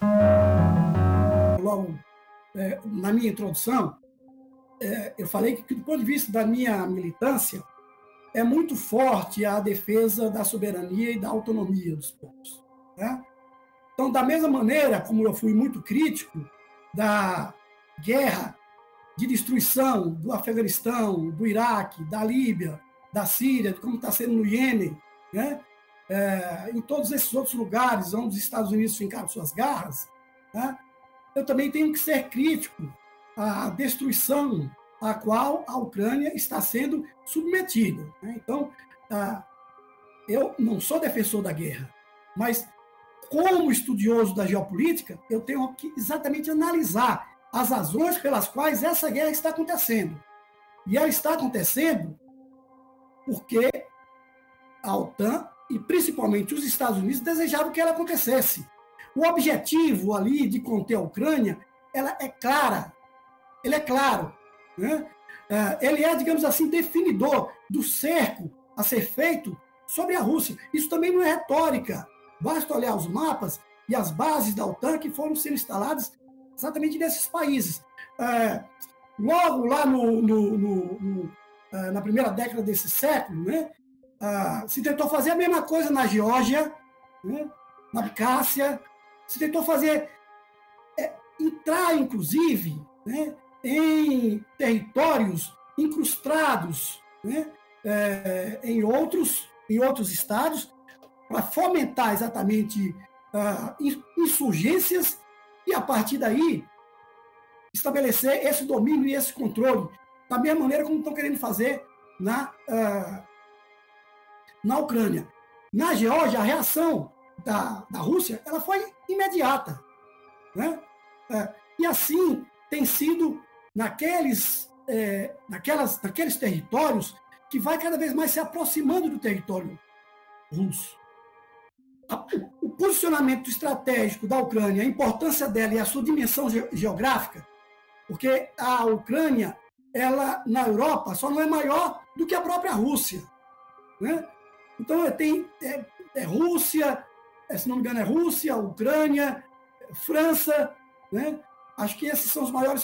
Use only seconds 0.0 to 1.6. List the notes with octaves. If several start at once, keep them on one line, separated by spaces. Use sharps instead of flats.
G#3
F#2
F#2
E3
E3
F#2
G#3
F#2